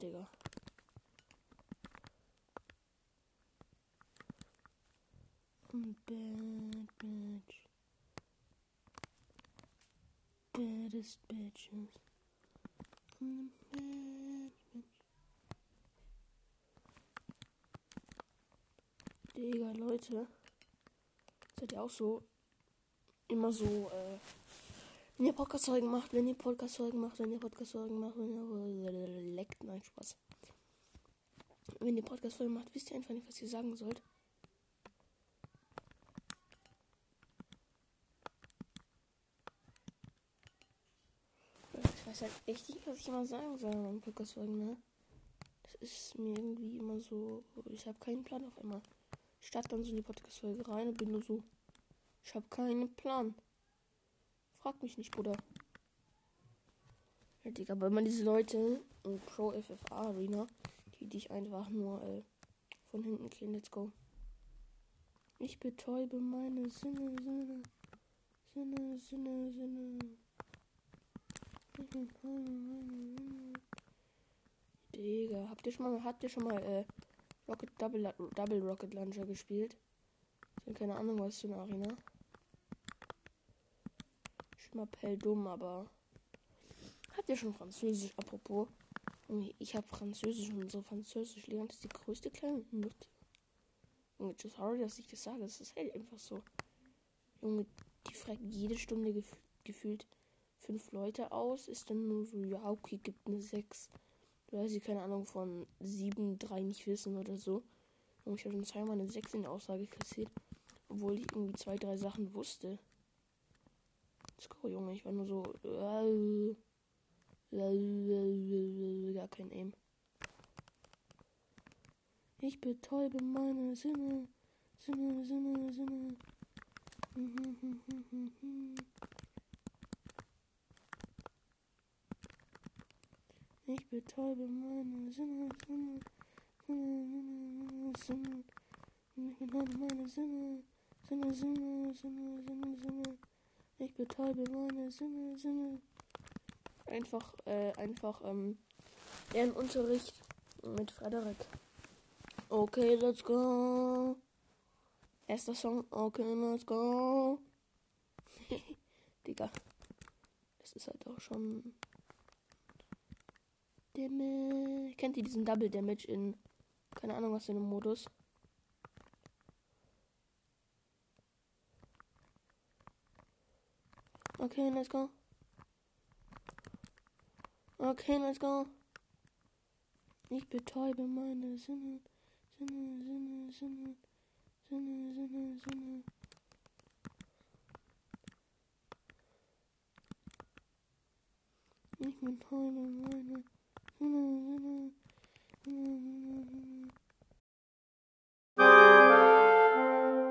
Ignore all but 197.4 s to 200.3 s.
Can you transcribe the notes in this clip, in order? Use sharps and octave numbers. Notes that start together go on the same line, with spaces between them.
G3 C4 G#4 D6 D#6 G6
A4 F5
C4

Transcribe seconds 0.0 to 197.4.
Digga. Bad bitch. Baddest bitches. Bad bitch. Digga, Leute. Seid ihr auch so immer so, äh, wenn ihr Podcast-Folgen macht, wenn ihr Podcast-Folgen macht, wenn ihr Podcast-Folgen macht, wenn ihr leckt, nein, Spaß. Wenn ihr Podcast-Folgen macht, wisst ihr einfach nicht, was ihr sagen sollt. Ich weiß halt echt nicht, was ich immer sagen soll beim Podcast-Folgen, ne? Das ist mir irgendwie immer so, ich habe keinen Plan auf einmal. Ich starte dann so in die Podcast-Folge rein und bin nur so, ich habe keinen Plan. Frag mich nicht, Bruder. Ja, Digga, aber man diese Leute in Pro FFA Arena, die dich einfach nur äh, von hinten killen. Let's go. Ich betäube meine Sinne, Sinne, Sinne, Sinne, Sinne. Ich betäube meine Sinne. Digga, habt ihr schon mal, habt ihr schon mal äh, Rocket Double, Double Rocket Launcher gespielt? Ich habe keine Ahnung, was für eine Arena mal Pell dumm, aber hat ja schon Französisch, apropos. Ich habe Französisch und so Französisch lernt ist die größte kleine Nutte. Junge, sorry, dass ich das sage, es ist halt einfach so. Junge, die fragt jede Stunde gef gefühlt fünf Leute aus, ist dann nur so, ja, okay, gibt eine sechs. Weil sie keine Ahnung von sieben, drei nicht wissen oder so. Und ich habe schon zweimal eine sechs in der Aussage kassiert, obwohl ich irgendwie zwei, drei Sachen wusste. Go, Junge. Ich war nur so. Gar kein Aim. Ich betäube meine Sinne. Sinne, Sinne, Sinne. Ich betäube meine Sinne, Sinne, Sinne, Sinne, Sinne. Ich betäube meine Sinne, Sinne, Sinne, Sinne, Sinne, Sinne. Ich betäube meine Sinne, Sinne. Einfach, äh, einfach, ähm, Lernunterricht mit Frederik. Okay, let's go. Erster Song, okay, let's go. Digga. Das ist halt auch schon. Damage. Kennt ihr diesen Double Damage in. Keine Ahnung, was für einem Modus? Okay, let's go. Okay, let's go. Ich betäube meine Sinne, Sinne, Sinne, Sinne, Sinne, Sinne, Sinne. Ich betäube meine Sinne, Sinne, Sinne, Sinne,